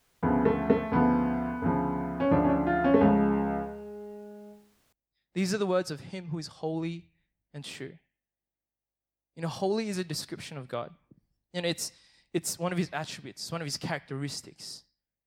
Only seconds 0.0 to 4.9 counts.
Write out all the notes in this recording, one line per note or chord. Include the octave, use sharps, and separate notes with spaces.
D2 C#3 F3 B3
A3
A3
D2 C#3 F3 B3
D2 C#3 F3
C#4
D2 C#3 F3 D4
C#4
D4
F4
C#4
A3
C#2 C#3 F3 G#3